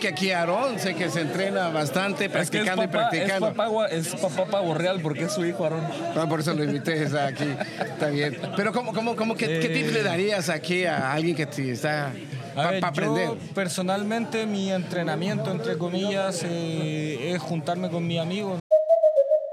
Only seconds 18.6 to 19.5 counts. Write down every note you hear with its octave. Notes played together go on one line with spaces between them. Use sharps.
D#5
E5
D#5
C#5
D#5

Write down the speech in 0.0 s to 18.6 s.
que aquí Aarón sé que se entrena bastante practicando y practicando. Es papá, es papá real porque es su hijo Aarón. Ah, por eso lo invité aquí. Está bien. Pero ¿cómo, cómo, cómo qué, ¿qué tips le darías aquí a alguien que te está para aprender? Yo, personalmente, mi entrenamiento, entre comillas, eh, es juntarme con mis amigos.